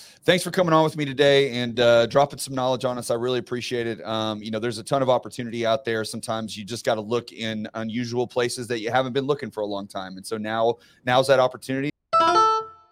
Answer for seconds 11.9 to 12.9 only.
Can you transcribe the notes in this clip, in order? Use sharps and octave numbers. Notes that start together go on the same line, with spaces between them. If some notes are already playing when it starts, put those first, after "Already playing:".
E5
E4
F4
A4